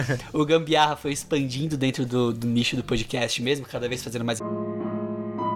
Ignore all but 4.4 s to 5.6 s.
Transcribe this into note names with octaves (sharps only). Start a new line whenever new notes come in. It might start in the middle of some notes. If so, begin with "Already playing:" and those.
Already playing: A2 F3 G#3 C6
A2 F3 G#3
A2 F3 G#3 B5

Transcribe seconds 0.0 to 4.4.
o Gambiarra foi expandindo dentro do, do, nicho do podcast mesmo, cada vez fazendo mais